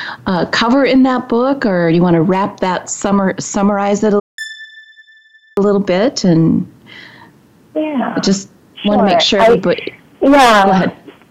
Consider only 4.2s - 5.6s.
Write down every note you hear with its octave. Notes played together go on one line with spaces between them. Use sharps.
A6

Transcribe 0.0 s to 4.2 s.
uh, cover in that book, or you want to wrap that summer summarize it a